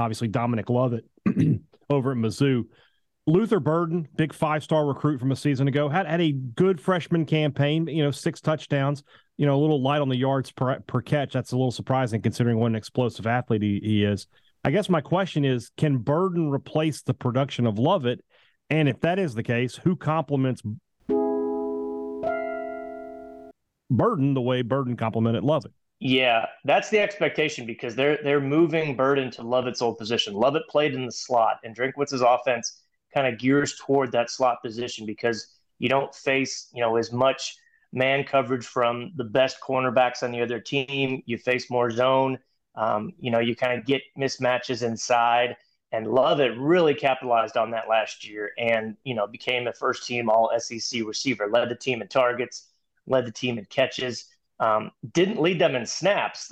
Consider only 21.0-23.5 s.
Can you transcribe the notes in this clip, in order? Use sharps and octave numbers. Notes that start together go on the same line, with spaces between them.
C4 E4 G#4
E5 F5